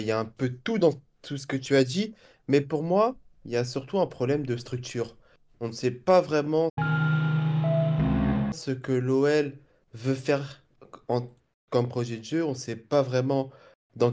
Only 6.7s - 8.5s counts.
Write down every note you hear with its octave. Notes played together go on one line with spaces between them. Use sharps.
C3 D#3 E3 G#5 F6
E5
C#2 G#3 C4